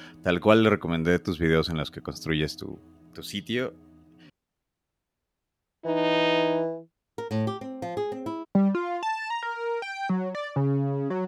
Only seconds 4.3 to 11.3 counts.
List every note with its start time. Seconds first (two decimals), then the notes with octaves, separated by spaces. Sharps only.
5.85 E3 D#4
7.18 A#4
7.31 A2
7.47 G4
7.61 C4
7.82 F3
7.97 G#4
8.12 C4
8.26 E4
8.55 G3
8.75 F4
9.03 A5
9.30 A#5
9.43 A#4
9.82 G5
10.09 F#3
10.35 D5
10.56 C#3
11.10 F#3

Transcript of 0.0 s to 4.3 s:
tal cual le recomendé tus videos en los que construyes tu, tu sitio.